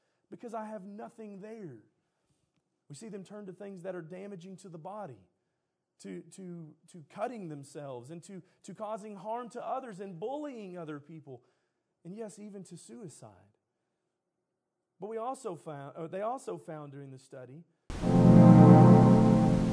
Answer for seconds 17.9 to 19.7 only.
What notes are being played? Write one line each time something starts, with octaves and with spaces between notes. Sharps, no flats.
B2 D#3 F3 F#3 A3 C4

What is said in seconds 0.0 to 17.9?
because I have nothing there. We see them turn to things that are damaging to the body, to, to, to cutting themselves, and to, to causing harm to others and bullying other people, and yes, even to suicide. But we also found, they also found during the study